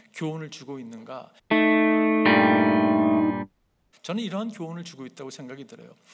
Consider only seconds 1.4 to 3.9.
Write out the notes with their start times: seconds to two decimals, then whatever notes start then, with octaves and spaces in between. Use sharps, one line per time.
1.51 A3 D#4
2.26 G2 A#2 G3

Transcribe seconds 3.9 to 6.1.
저는 이러한 교훈을 주고 있다고 생각이 들어요.